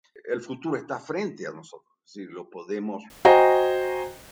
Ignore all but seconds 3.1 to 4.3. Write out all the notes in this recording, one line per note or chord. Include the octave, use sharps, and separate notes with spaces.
F#4 C5 D#5 G5 G#5 A#5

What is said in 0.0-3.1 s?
El futuro está frente a nosotros si lo podemos